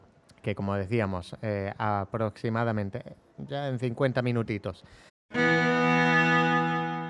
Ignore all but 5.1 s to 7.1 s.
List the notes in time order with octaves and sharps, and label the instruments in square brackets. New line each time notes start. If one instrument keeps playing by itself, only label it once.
[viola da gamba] E3 B3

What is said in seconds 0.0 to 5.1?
que como decíamos, eh, aproximadamente ya en 50 minutitos,